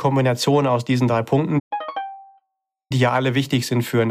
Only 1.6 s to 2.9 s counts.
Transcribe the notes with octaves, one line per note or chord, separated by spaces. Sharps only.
G#5
D#5
C#6
G5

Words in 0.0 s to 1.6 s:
Kombination aus diesen drei Punkten,